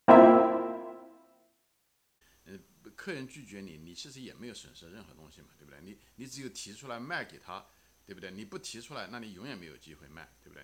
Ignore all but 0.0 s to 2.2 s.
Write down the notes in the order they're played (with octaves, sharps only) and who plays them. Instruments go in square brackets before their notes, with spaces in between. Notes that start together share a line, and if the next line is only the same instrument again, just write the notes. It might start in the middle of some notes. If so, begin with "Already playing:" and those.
[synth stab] A#3 C4 E4 F4 E5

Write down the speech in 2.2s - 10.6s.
嗯，客人拒绝你，你其实也没有损失任何东西嘛，对不对？你你只有提出来卖给他。对不对？你不提出来，那你永远没有机会卖，对不对？